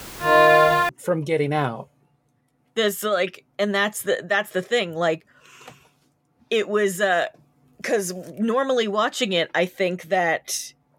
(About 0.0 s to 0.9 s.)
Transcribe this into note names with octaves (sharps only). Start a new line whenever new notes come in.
D#3 F4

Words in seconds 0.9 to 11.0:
from getting out. This like and that's the that's the thing like it was uh because normally watching it i think that